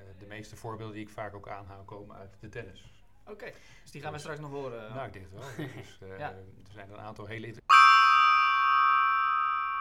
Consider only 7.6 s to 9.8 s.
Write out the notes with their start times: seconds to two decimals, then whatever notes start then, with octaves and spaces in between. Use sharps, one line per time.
7.70 C#6 D#6 E6 G6 D7